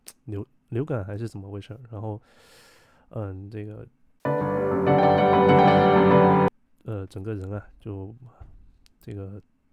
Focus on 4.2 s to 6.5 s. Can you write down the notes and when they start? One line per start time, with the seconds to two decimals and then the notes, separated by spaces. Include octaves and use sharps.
4.25 D3 B4 D5
4.41 G1
4.57 G3
4.71 F#2
4.87 D3 D5 F#5
4.98 G5
5.03 G1 D5 F#5
5.18 G3 D5 F#5
5.33 F#2 B4 D5
5.49 D3 F#5
5.59 G5
5.64 G1 D5 F#5
5.79 G3
5.96 F#2
6.11 D3 B4 D5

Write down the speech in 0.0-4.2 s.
流流感还是怎么回事？然后，嗯，这个，